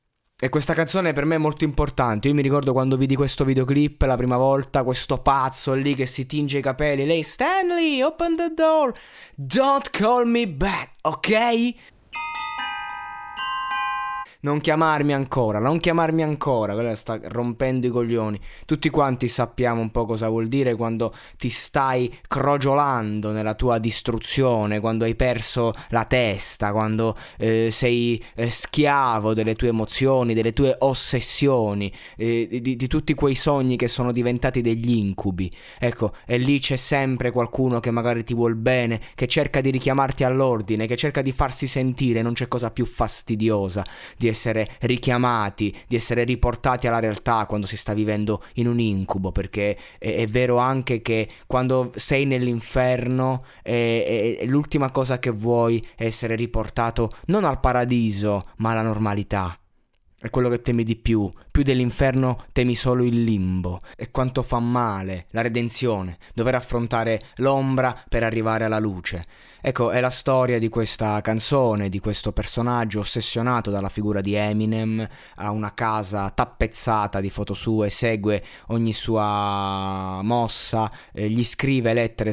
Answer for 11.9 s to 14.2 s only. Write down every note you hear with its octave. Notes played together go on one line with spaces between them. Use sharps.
A#5 D#6 C7 D#7 E7 F#7
A5 D#6 B6 E7 F#7
G#5 B5 G6 A6 B6
B5
C6 G6 B6 F7 F#7
G#5 C6 G6 B6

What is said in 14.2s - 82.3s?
Non chiamarmi ancora, non chiamarmi ancora, quella sta rompendo i coglioni. Tutti quanti sappiamo un po' cosa vuol dire quando ti stai crogiolando nella tua distruzione, quando hai perso la testa, quando eh, sei eh, schiavo delle tue emozioni, delle tue ossessioni, eh, di, di tutti quei sogni che sono diventati degli incubi. Ecco, e lì c'è sempre qualcuno che magari ti vuol bene, che cerca di richiamarti all'ordine, che cerca di farsi sentire, non c'è cosa più fastidiosa di essere richiamati, di essere riportati alla realtà quando si sta vivendo in un incubo, perché è, è vero anche che quando sei nell'inferno è, è, l'ultima cosa che vuoi è essere riportato non al paradiso, ma alla normalità. È quello che temi di più. Più dell'inferno temi solo il limbo. E quanto fa male la redenzione, dover affrontare l'ombra per arrivare alla luce. Ecco, è la storia di questa canzone, di questo personaggio ossessionato dalla figura di Eminem, ha una casa tappezzata di foto sue, segue ogni sua mossa, eh, gli scrive lettere